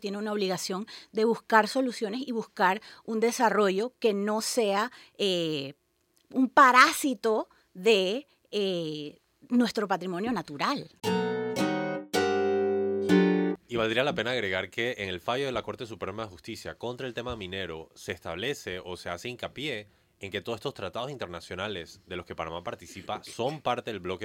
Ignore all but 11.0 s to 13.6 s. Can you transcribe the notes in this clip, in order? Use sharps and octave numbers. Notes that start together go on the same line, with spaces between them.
B2 F#3 A#3 A4 A#5
D#3 G3 D#4 F#4 C5 C#5
G2 G#3 G4 A#4 C5 F#5
F#3 D4 F4 G4 A4 A#4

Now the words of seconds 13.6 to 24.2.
Y valdría la pena agregar que en el fallo de la Corte Suprema de Justicia contra el tema minero se establece o se hace hincapié en que todos estos tratados internacionales de los que Panamá participa son parte del bloque